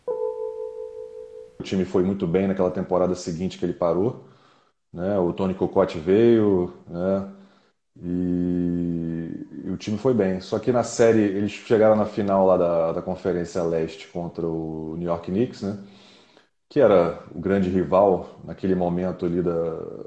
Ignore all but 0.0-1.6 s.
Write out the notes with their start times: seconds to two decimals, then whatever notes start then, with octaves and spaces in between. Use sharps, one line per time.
0.08 A4 B4